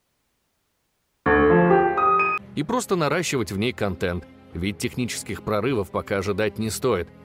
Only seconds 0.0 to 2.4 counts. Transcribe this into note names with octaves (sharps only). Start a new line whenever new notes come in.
D2
F3
G4
D#6
D#7